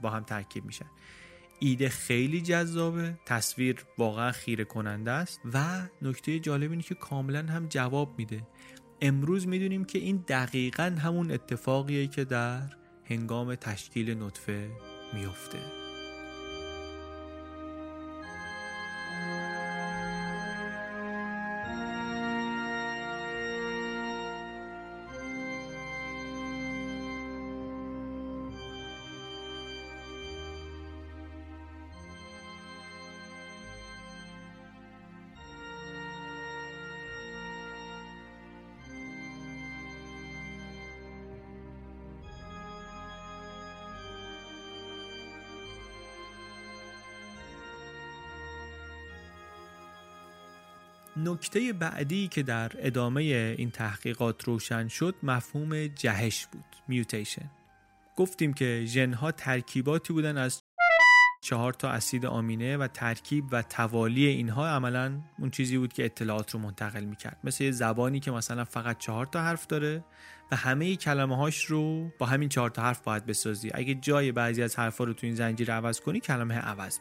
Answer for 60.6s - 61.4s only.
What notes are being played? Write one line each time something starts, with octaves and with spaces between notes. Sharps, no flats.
F5
E5
B5